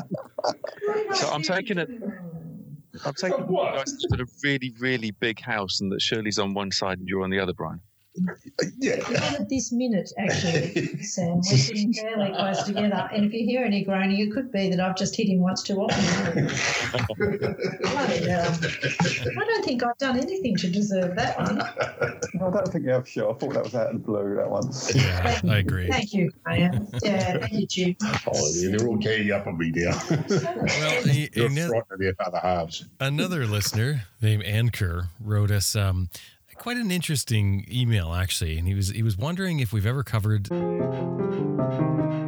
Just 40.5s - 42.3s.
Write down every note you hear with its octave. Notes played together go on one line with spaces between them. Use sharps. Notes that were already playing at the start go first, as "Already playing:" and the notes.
Already playing: F3
G#4
C3
F3
G3
D3
C3
D#3
D#4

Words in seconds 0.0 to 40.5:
so I'm taking it. I'm taking you guys to a really, really big house, and that Shirley's on one side and you're on the other, Brian. Yeah. Right at this minute, actually, Sam, we're sitting fairly close together. And if you hear any groaning, it could be that I've just hit him once too often. I don't think I've done anything to deserve that one. No, I don't think you have, sure. I thought that was out of the blue, that one. Yeah, I agree. Thank you, Graham. Yeah, thank you, Jim. Oh, they're all getting up on me now. well, You're another, the other halves. Another listener named Anchor wrote us um, quite an interesting email actually and he was he was wondering if we've ever covered